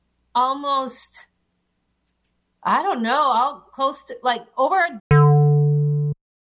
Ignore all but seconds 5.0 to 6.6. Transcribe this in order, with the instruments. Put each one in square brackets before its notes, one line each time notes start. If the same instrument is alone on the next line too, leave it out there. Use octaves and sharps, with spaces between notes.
[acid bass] D3